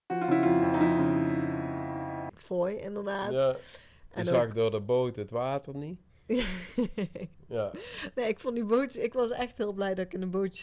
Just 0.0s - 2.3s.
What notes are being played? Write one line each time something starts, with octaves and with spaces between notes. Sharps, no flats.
F3 F#4
F4
C#3 E4
F2 F4
F2
D#4
F3 E4
C#3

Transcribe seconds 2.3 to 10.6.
fooi inderdaad. Ja, je En zag ook- door de boot het water niet. Ja, nee, ik vond die bootjes, ik was echt heel blij dat ik in een bootje